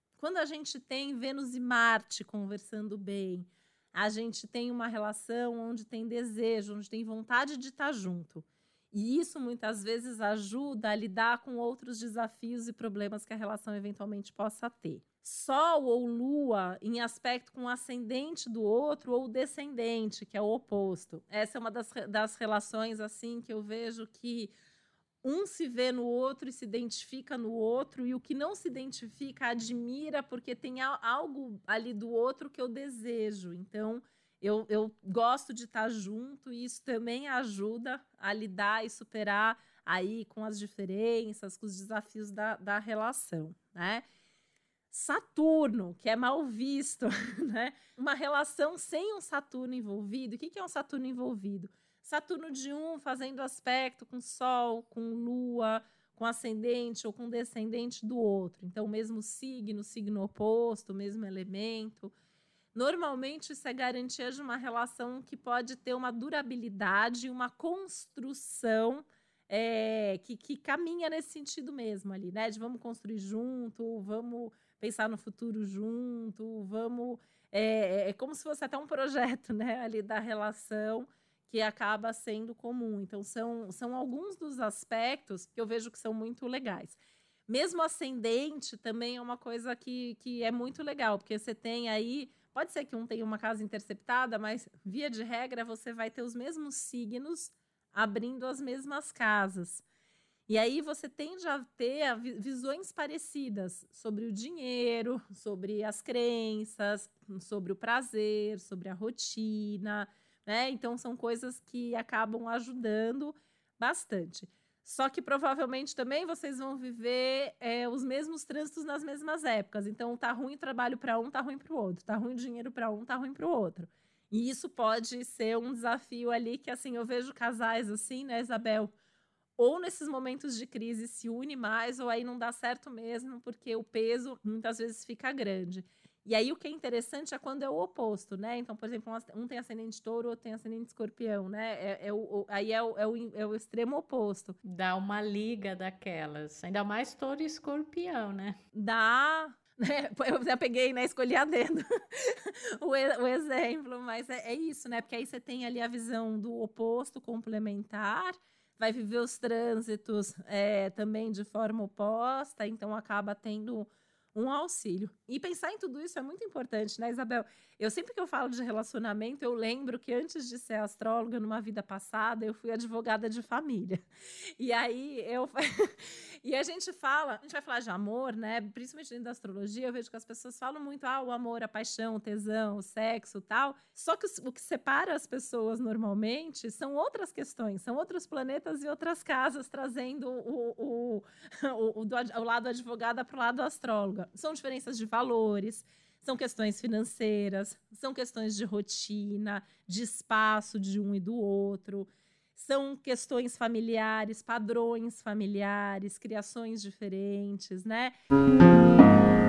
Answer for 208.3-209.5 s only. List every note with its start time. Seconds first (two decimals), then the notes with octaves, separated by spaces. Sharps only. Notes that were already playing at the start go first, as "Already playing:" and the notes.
Already playing: C#3
208.47 C4
208.60 F3
208.73 A#3
208.98 G#2 G#3